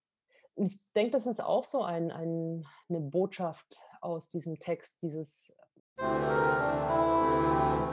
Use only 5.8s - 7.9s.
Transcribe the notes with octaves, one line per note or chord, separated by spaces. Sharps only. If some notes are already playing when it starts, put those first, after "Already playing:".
D2 C3 E3 A3 C4 C5
A#4
D2 C3 E3 A3 C4 D4
E4
D2 C3 E3 A3 C4